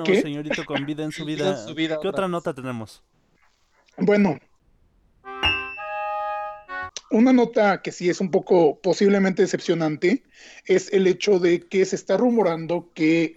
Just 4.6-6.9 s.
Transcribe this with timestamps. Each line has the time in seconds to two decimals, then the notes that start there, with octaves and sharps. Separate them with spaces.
5.25 C4 G4
5.43 E7 F7
5.78 D#5 G#5
6.69 C#4 F#4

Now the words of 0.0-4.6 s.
qué? señorito, con vida en su Vida vida. en su vida ¿Qué otra nota tenemos? Bueno,